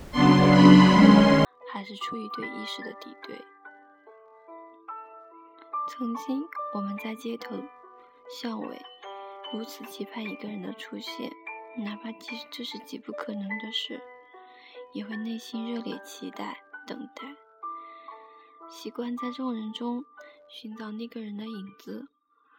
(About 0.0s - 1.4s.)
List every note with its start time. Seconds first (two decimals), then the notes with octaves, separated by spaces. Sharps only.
0.11 C#3 F#3 B3 D4 C6
0.51 B5
0.90 D#3 G#3 C#4 C6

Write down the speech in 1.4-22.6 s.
还是出于对意识的敌对。曾经，我们在街头巷尾如此期盼一个人的出现，哪怕即这是极不可能的事。也会内心热烈期待、等待，习惯在众人中寻找那个人的影子，